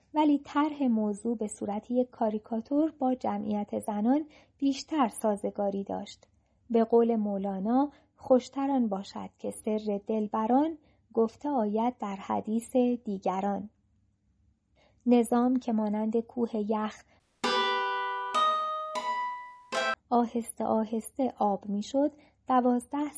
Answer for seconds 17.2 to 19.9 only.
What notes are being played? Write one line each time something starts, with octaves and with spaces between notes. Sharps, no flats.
G4 B4
D#5
B5
C5 E5 G5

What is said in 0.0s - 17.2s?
ولی طرح موضوع به صورت یک کاریکاتور با جمعیت زنان بیشتر سازگاری داشت. به قول مولانا خوشتران باشد که سر دلبران گفته آید در حدیث دیگران. نظام که مانند کوه یخ